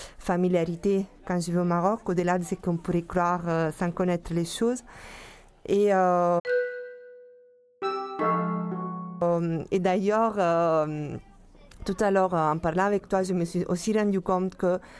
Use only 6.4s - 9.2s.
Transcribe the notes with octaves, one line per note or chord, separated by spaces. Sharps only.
B4 F#6 G6
G4 E6
F3 G#3 D#4 A4 F5 C#6
F#4